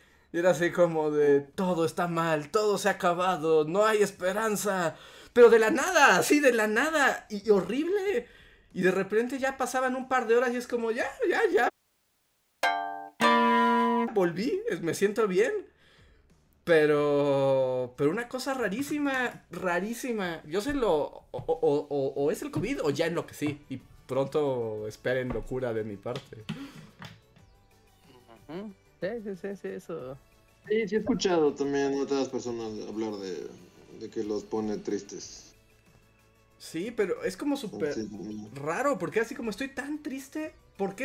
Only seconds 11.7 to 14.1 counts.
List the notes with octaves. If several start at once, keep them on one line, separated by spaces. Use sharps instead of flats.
D3 F5 G5
D#3 A#3 D5 B5